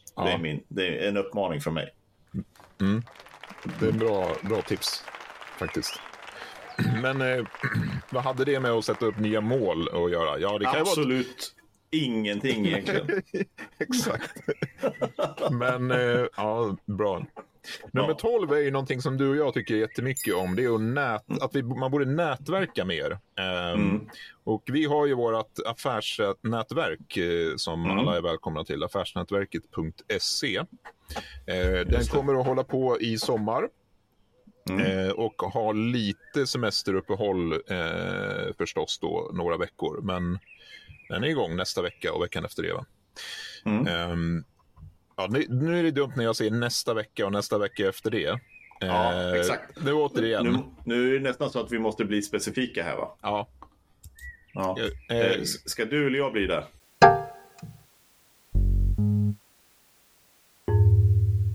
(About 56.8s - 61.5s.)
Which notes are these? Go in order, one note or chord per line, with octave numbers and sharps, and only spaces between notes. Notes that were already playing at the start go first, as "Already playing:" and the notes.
G4 A4 A#4 F5 G5 G#5
F#1
G#2
F2 G#2